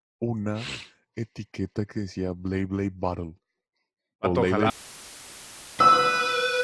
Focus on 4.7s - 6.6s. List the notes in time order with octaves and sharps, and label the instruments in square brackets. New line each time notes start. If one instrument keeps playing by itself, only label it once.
[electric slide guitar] B4 [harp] E6